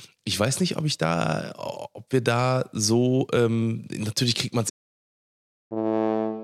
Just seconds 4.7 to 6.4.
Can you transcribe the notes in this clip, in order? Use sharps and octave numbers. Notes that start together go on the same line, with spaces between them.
A2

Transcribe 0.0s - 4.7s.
Ich weiß nicht, ob ich da, ob wir da so, ähm, natürlich kriegt man es